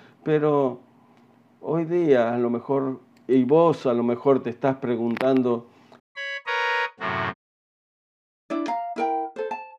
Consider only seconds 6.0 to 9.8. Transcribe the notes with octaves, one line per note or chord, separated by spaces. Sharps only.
C#5 B5
A#4 B4 C#5 D#5 A#5
F#2 A2 C3 F#4
D4 E4 D5
F5 A#5
E4 A#4 G5
A4 C5
A5